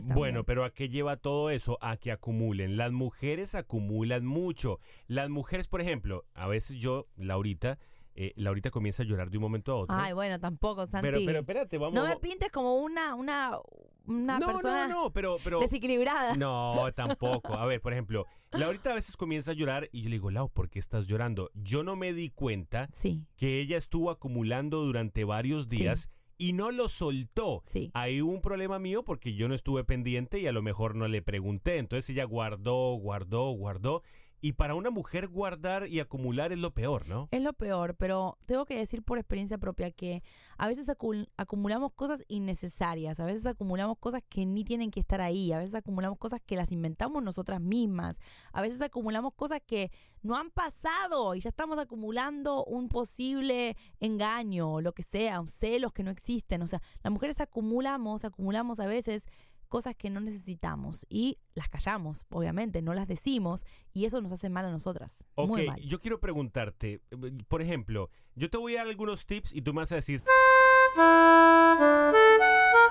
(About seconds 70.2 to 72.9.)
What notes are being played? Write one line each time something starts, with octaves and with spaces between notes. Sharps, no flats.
C5
E4
D4
A4
F#5
A#4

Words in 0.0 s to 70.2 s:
Bueno, pero ¿a qué lleva todo eso? A que acumulen. Las mujeres acumulan mucho. Las mujeres, por ejemplo, a veces yo, Laurita, eh, Laurita comienza a llorar de un momento a otro. Ay, bueno, tampoco, Santi. pero, pero espérate, vamos. no me pintes como una, una, una no, persona no, no, pero, pero desequilibrada. No, tampoco. A ver, por ejemplo, Laurita a veces comienza a llorar y yo le digo, Lau, ¿por qué estás llorando? Yo no me di cuenta Sí, que ella estuvo acumulando durante varios días y no lo soltó. Sí. Hay un problema mío porque yo no estuve pendiente y a lo mejor no le pregunté. Entonces ella guardó, guardó, guardó. Y para una mujer guardar y acumular es lo peor, ¿no? es lo peor, pero tengo que decir por experiencia propia que a veces acumulamos cosas innecesarias, a veces acumulamos cosas que ni tienen que estar ahí, a veces acumulamos cosas que las inventamos nosotras mismas, a veces acumulamos cosas que no han pasado y ya estamos acumulando un posible engaño, lo que sea, celos que no existen. O sea, las mujeres acumulamos, acumulamos a veces cosas que no necesitamos y las callamos, obviamente, no las decimos y eso nos hace mal a nosotras. Ok, Muy mal. yo quiero preguntarte, por ejemplo, yo te voy a dar algunos tips y tú me vas a decir